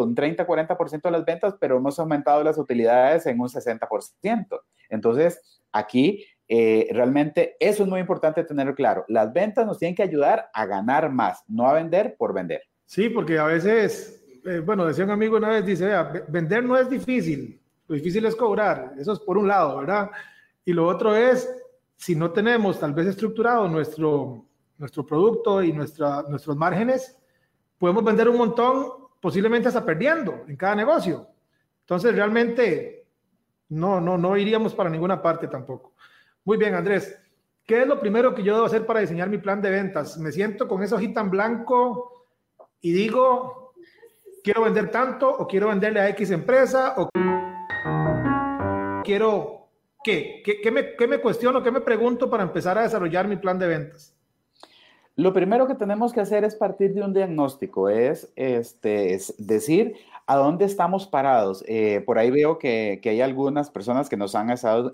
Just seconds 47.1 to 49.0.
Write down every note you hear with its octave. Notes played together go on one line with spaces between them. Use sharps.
F#3
A5
A#6
D#2
B1
C#4
G2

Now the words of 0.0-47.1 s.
un 30-40% de las ventas, pero hemos aumentado las utilidades en un 60%. Entonces, aquí eh, realmente eso es muy importante tenerlo claro. Las ventas nos tienen que ayudar a ganar más, no a vender por vender. Sí, porque a veces, eh, bueno, decía un amigo una vez, dice, vender no es difícil, lo difícil es cobrar, eso es por un lado, ¿verdad? Y lo otro es si no tenemos tal vez estructurado nuestro, nuestro producto y nuestra, nuestros márgenes, podemos vender un montón, posiblemente hasta perdiendo en cada negocio. Entonces, realmente no, no, no iríamos para ninguna parte tampoco. Muy bien, Andrés. ¿Qué es lo primero que yo debo hacer para diseñar mi plan de ventas? Me siento con esa hojita en blanco y digo, quiero vender tanto o quiero venderle a X empresa o